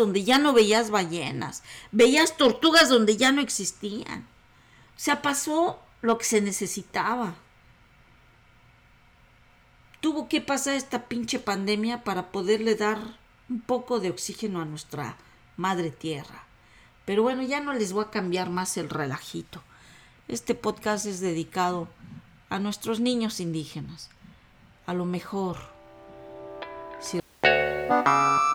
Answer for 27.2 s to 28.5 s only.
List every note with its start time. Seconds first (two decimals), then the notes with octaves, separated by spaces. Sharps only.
27.44 D2 F#4 C#5
27.89 B3 D4
28.06 C#3 D6 E6